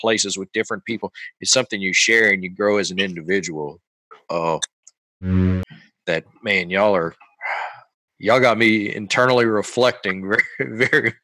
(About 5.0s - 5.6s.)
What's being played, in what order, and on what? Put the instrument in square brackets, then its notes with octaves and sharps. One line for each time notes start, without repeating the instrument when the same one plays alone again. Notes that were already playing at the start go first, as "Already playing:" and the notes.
[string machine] F#2